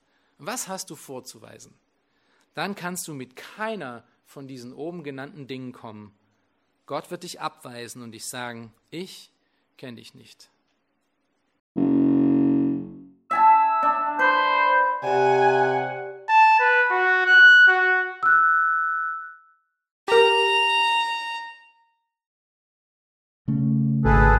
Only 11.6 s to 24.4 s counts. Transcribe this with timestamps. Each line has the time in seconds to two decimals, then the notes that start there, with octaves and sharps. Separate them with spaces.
11.76 F#1
13.31 E5 G#5 A5 E6
13.83 D4
14.19 B4 C5
15.04 C3 G4 D5 F#5 G#5
16.29 A5
16.60 B4
16.91 F#4
17.26 F#6
17.68 F#4
18.23 E6 F#6
20.08 G4 A#4 A#5
23.48 C#3 A3 C#4
24.05 G#1 G#4 A4 B4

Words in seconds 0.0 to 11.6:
Was hast du vorzuweisen? Dann kannst du mit keiner von diesen oben genannten Dingen kommen. Gott wird dich abweisen und dich sagen, ich kenne dich nicht.